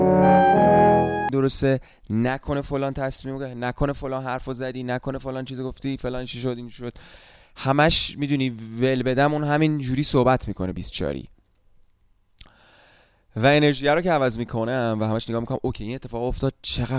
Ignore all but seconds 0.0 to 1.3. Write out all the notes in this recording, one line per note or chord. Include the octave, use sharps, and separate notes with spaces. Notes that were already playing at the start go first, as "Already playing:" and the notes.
Already playing: F#2 D3 F#3
G5
E2 B2 G#3 G#5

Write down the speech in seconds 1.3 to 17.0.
درسته نکنه فلان تصمیم نکنه فلان حرفو زدی نکنه فلان چیزو گفتی فلان چی شد این شد. همش می‌دونی ول بدم اون همین جوری صحبت می‌کنه 24 و انرژی رو که عوض می‌کنم و همش نگاه می‌کنم okay این اتفاق افتاد چقدر